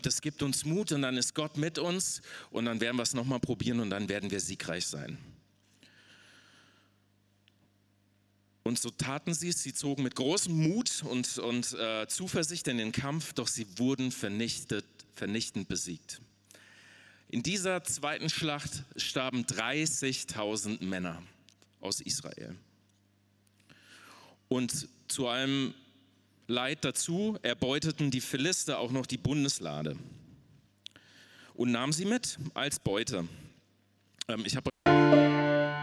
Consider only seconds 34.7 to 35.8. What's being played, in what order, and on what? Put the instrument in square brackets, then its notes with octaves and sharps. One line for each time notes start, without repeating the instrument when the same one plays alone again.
[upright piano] D3 [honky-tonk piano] F4
[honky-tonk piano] D4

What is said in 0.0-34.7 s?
das gibt uns Mut und dann ist Gott mit uns und dann werden wir es nochmal probieren und dann werden wir siegreich sein. Und so taten sie es, sie zogen mit großem Mut und, und äh, Zuversicht in den Kampf, doch sie wurden vernichtet, vernichtend besiegt. In dieser zweiten Schlacht starben 30.000 Männer aus Israel. Und zu allem Leid dazu erbeuteten die Philister auch noch die Bundeslade und nahmen sie mit als Beute. Ähm, ich habe